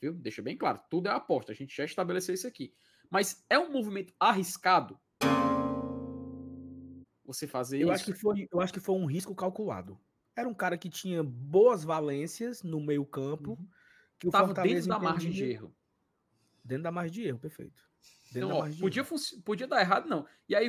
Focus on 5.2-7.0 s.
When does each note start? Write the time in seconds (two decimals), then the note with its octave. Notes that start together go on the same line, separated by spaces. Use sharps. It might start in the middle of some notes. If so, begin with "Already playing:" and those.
5.21 F2 C#3 A#3 C4 D5 G#5